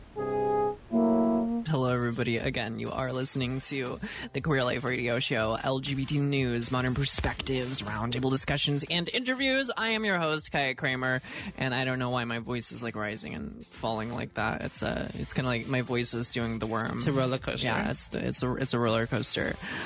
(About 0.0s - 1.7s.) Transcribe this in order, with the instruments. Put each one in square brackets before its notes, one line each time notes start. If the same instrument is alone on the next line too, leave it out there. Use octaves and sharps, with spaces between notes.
[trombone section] G2 C3 G#4
[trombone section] A2 F#3 E4 [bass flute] A#3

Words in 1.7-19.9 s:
Hello, everybody. Again, you are listening to the Queer Life Radio Show, LGBT news, modern perspectives, roundtable discussions, and interviews. I am your host, Kaya Kramer, and I don't know why my voice is like rising and falling like that. It's uh, it's kind of like my voice is doing the worm. It's a roller coaster. Yeah, it's the, it's a it's a roller coaster.